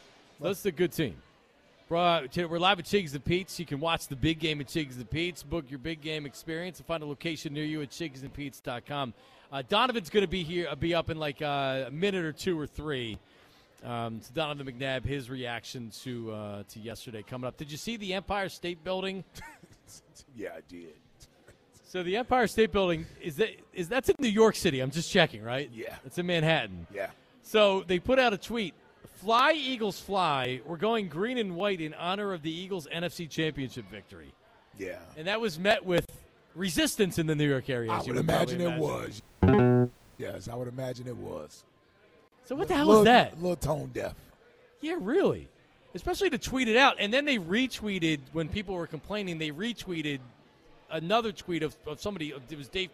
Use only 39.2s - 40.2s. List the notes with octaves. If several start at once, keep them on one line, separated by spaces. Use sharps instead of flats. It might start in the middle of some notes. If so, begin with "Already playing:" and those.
F#2
C3
G#3
B2